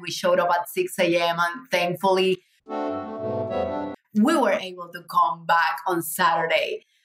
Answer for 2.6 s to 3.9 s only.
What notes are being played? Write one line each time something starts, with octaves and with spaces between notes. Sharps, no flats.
A3 C4 D4 F#4 A4
G2
A3
G#2 B2 A3
F2 F3 G3 B3 C#5 E5
D4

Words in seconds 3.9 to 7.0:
we were able to come back on Saturday.